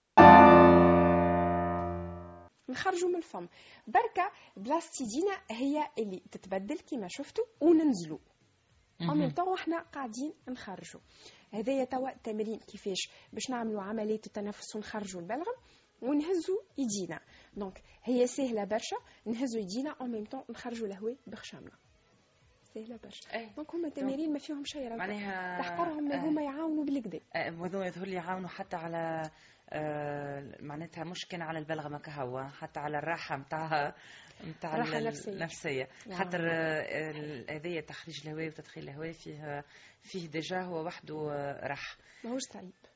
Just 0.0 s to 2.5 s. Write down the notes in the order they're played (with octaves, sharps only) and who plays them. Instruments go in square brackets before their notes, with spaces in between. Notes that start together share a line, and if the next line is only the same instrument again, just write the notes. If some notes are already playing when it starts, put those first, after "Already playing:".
[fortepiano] F2 F4 D5 F#5 A5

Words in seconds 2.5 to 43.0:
نخرجوا من الفم. بركة بلاصة ايدينا هي اللي تتبدل كما شفتوا وننزلوا au même temps إحنا قاعدين نخرجوا. هذايا توا تمرين كيفاش؟ باش نعملوا عملية التنفس ونخرجوا البلغم ونهزوا يدينا donc هي سهلة برشا نهزوا يدينا au même temps نخرجوا الهواء بخشامنا. سهله برشا أي. donc هما تمارين ما فيهم شيء معناها- تحقرهم آه. هما يعاونوا بالكدا وهذول يظهر لي يعاونوا حتى على آه، معناتها مش كان على البلغمة كهوا حتى على الراحة متاع متاع الراحة ال- النفسية. النفسية نعم. خاطر آه، هذايا تخريج الهواء وتدخيل الهواء فيه فيه déjà هو وحده آه، راح ماهوش صعيب